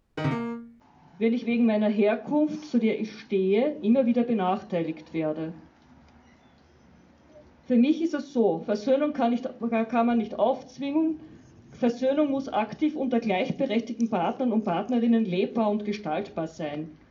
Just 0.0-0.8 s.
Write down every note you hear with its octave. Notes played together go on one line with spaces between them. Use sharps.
D#3
C3
A#3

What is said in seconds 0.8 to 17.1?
wenn ich wegen meiner Herkunft, zu der ich stehe, immer wieder benachteiligt werde. Für mich ist es so, Versöhnung kann, nicht, kann man nicht aufzwingen, Versöhnung muss aktiv unter gleichberechtigten Partnern und Partnerinnen lebbar und gestaltbar sein.